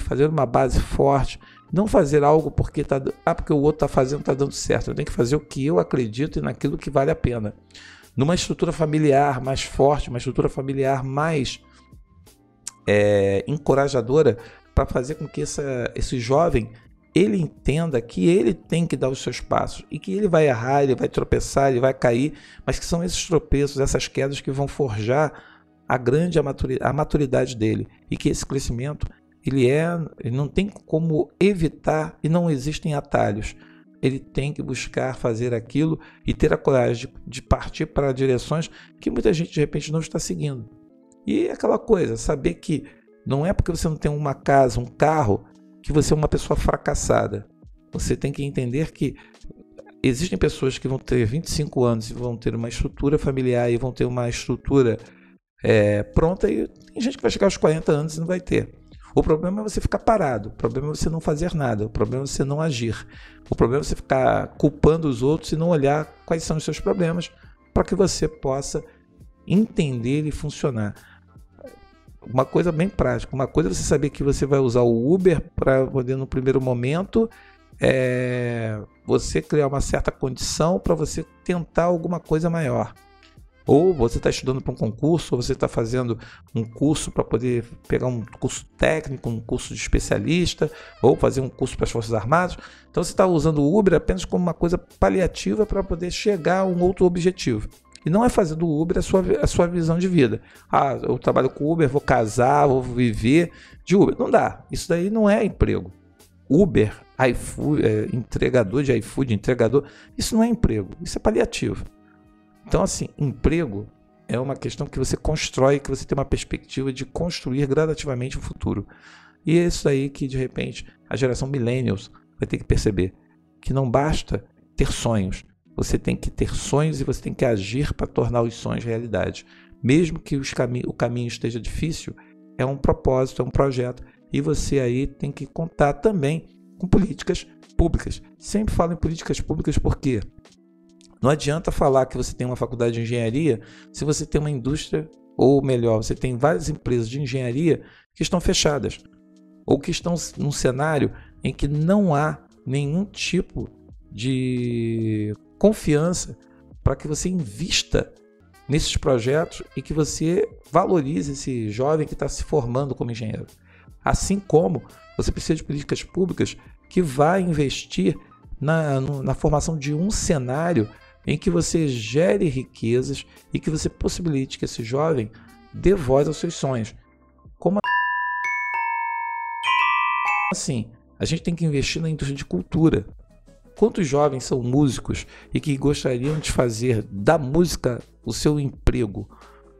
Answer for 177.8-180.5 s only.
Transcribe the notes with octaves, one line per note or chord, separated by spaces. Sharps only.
B5 G#6 A6
C#7
A#5
B5 C6 B6 D7 D#7 G7
D6 B6 E7
G#5 C#7 E7